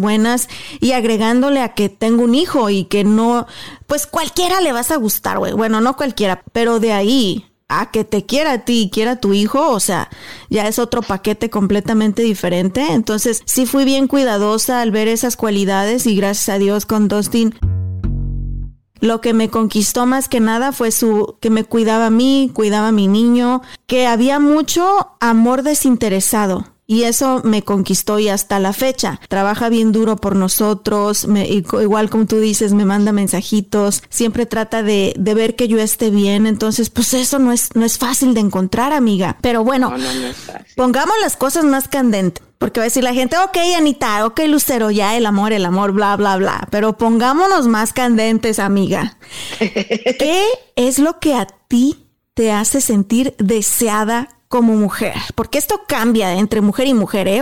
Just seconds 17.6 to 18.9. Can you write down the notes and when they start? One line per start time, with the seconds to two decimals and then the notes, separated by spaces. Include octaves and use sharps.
17.62 F#2
18.04 F#1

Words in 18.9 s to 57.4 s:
lo que me conquistó más que nada fue su que me cuidaba a mí, cuidaba a mi niño, que había mucho amor desinteresado y eso me conquistó y hasta la fecha. Trabaja bien duro por nosotros, me, igual como tú dices, me manda mensajitos, siempre trata de, de, ver que yo esté bien. Entonces, pues eso no es, no es fácil de encontrar, amiga. Pero bueno, pongamos las cosas más candentes. Porque va a decir la gente, ok, Anita, ok, Lucero, ya el amor, el amor, bla, bla, bla. Pero pongámonos más candentes, amiga. ¿Qué es lo que a ti te hace sentir deseada como mujer? Porque esto cambia entre mujer y mujer, ¿eh?